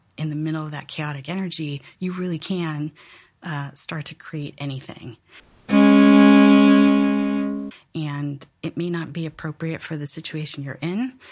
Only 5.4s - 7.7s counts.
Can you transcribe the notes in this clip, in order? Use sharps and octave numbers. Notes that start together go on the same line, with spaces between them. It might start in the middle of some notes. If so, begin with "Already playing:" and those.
G#3 C#4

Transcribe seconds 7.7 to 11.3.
And it may not be appropriate for the situation you're in.